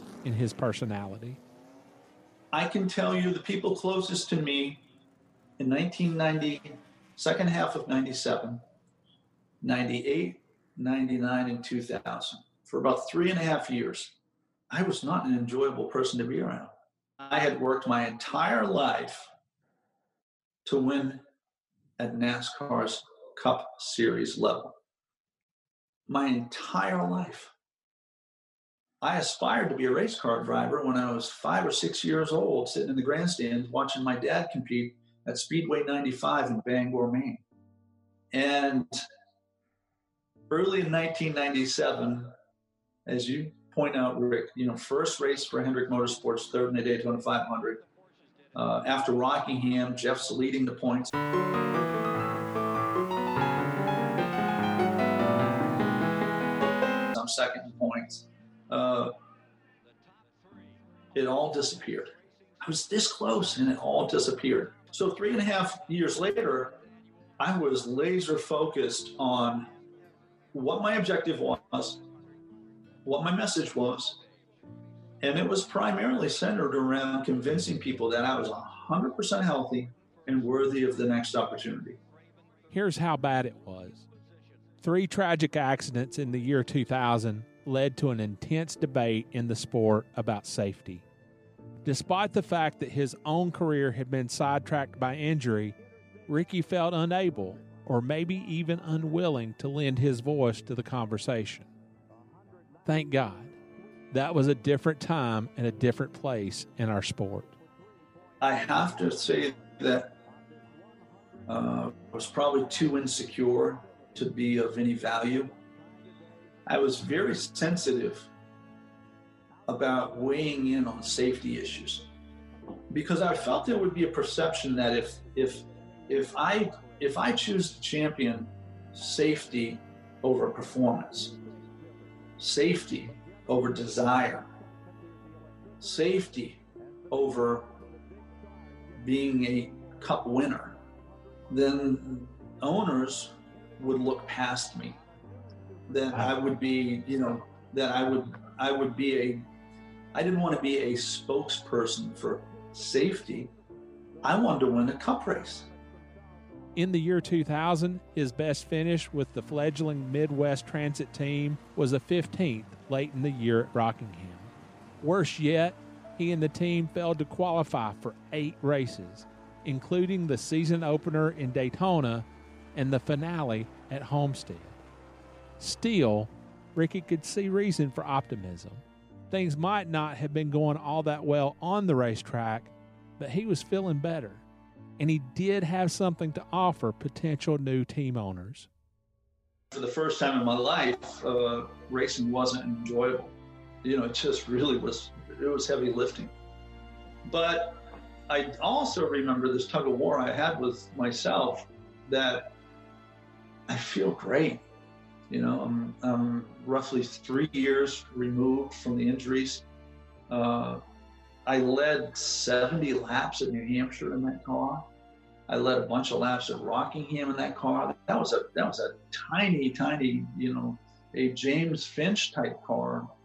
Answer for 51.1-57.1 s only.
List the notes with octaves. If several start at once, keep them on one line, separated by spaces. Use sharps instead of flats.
D3 B5
F#3 C6
A#3 D#6
E3 D6
D6
A3
D#6
A2
E6
E3
A3 D6
A2 D6
F#3 C6
A#5
B3
A5
C#3 G#5
D3
G3
G#5
A#3
F3 G5
F#5
G#3
G#5
G#2 G5
F#3 F#5
B3 E5
A#2 D5
C3
D#3
G#3
E3
G#3
B3
G#3 C#5
C4 C5